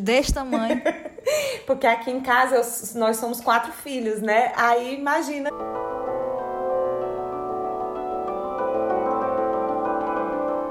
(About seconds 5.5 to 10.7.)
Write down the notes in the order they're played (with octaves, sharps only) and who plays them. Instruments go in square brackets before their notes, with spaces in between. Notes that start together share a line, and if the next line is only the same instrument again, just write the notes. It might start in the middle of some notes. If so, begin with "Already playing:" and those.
Already playing: [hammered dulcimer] E3 A3 D5
A2
A3 B4
C4
B2 A4
B2
A3 C5
C4
B2 D5
B2
F#3 E5
B3
D4 D5
A2
F#3 E5
B3
D4 E5
A2
G3 D5
C4
A2 B4
A2
G3 F#4
C4 A4
A2 G4
A2
G3
D4
E3 B4
E3
B4
G3 C5
D4
E3 A4